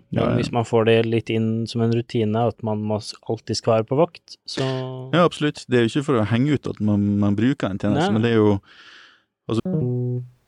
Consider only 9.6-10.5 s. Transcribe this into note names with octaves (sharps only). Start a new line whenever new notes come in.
F#3
D#3
B2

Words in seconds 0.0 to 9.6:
Men ja, ja. hvis man får det litt inn som en rutine, at man må alltid skal være på vakt, så Ja, absolutt. Det er jo ikke for å henge ut at man, man bruker en tjeneste, men det er jo Altså